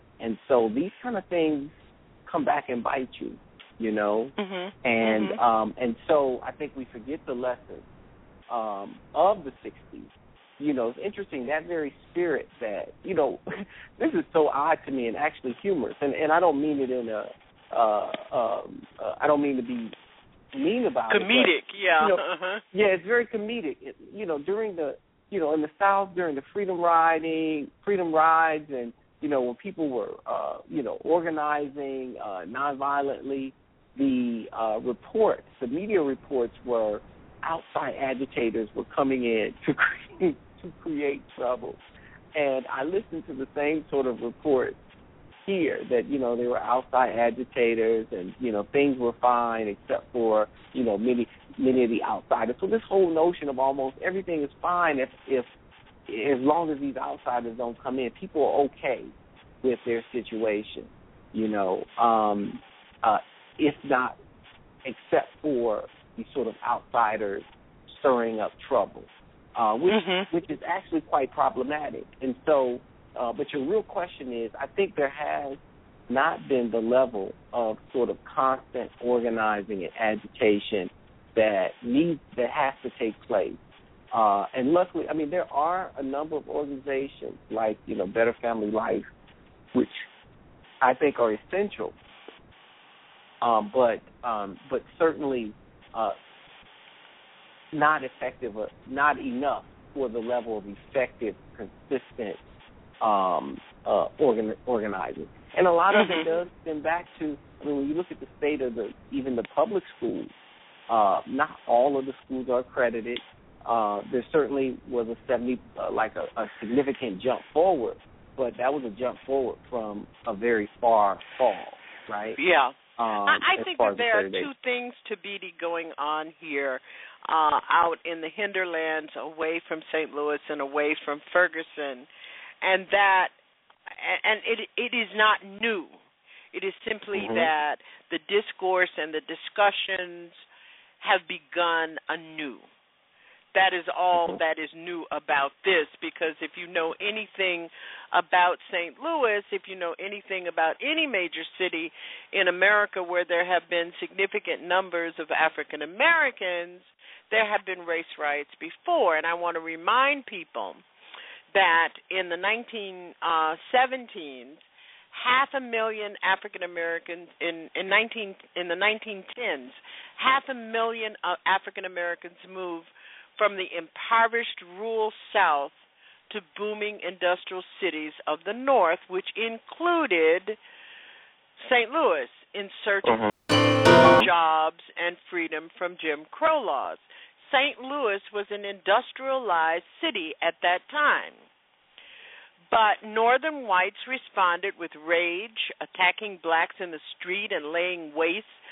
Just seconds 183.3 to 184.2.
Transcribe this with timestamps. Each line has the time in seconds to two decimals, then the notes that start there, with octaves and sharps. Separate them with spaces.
183.49 A2 C4 D4 F#7
183.85 C3 F3 B3 D#4 F#4 A#4
184.04 G5 C#6 F#6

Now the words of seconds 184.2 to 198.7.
of jobs and freedom from Jim Crow laws. St. Louis was an industrialized city at that time. But northern whites responded with rage, attacking blacks in the street and laying waste